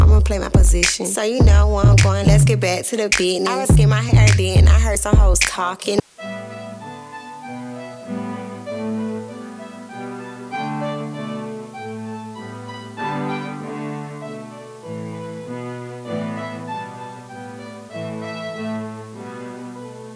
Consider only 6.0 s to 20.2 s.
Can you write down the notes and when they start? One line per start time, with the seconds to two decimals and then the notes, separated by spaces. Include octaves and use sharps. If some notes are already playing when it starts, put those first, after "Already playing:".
6.19 A2 G3 B3 E5
6.50 E5
6.81 D3 B3 A5
7.13 A5
7.43 B2 B3 G5
7.75 E5
8.04 A2 G3 B3
8.66 A2 A3 D5
8.97 B4
9.28 A2 G3 B3 D5
9.59 E5
9.89 B2 G3 B3 G5
10.20 A5
10.51 D3 G5
10.56 A3
10.82 D5
11.13 B2 A3 D5
11.74 A2 G5
11.79 A3
12.05 A5
12.36 A2 G3 B3 B5
12.68 B5
12.97 D3 G3 B3 A5
13.29 G5
13.60 D3 A3
14.22 B2 A3 E5
14.51 D5
14.83 A2 E3 A3 B4
15.13 B4
15.44 B2 B3
16.06 A2 E3 B3 D5
16.36 E5
16.68 B2 G3 B3 A5
16.99 A5
17.29 A2 G3 B3 G5
17.59 D5
17.91 A2 E3 A3 E5
18.21 E5
18.52 A2 A3
19.14 B2 G3 B3
19.75 B2 B4
19.80 A3